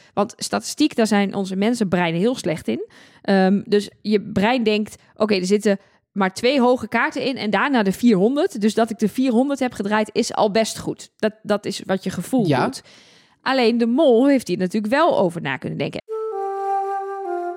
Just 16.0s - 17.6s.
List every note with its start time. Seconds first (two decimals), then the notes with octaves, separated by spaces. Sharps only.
16.09 A4
16.32 G4
17.25 F4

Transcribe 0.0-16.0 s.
want statistiek, daar zijn onze mensenbreinen heel slecht in. Ehm, dus je brein denkt, oké, er zitten maar twee hoge kaarten in en daarna de 400. Dus dat ik de 400 heb gedraaid is al best goed. Dat, dat is wat je gevoel Ja. doet. Alleen de mol heeft hier natuurlijk wel over na kunnen denken.